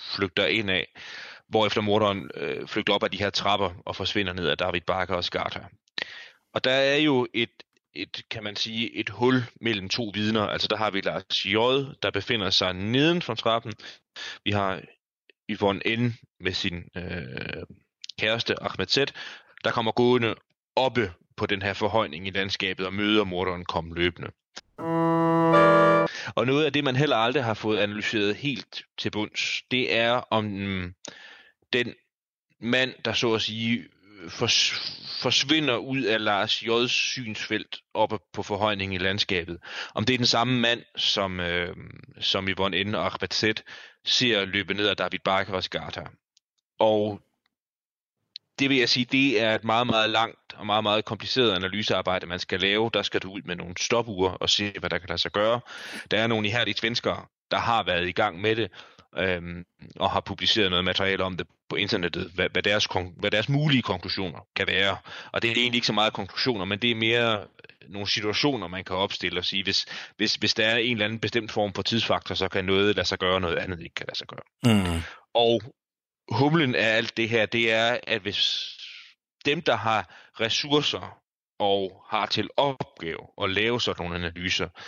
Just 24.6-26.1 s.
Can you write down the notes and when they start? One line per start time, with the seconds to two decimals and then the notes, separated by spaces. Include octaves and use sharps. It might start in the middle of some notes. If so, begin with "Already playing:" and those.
24.82 E3
25.53 G#3 A#4 D5